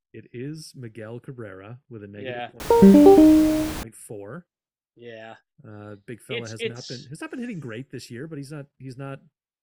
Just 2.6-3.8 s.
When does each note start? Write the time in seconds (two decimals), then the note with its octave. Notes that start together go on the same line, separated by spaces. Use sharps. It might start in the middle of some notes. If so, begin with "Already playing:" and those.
2.70 A#4
2.82 G3
2.94 D4
3.06 G4
3.18 D#4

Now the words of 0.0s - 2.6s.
It is Miguel Cabrera with a negative yeah.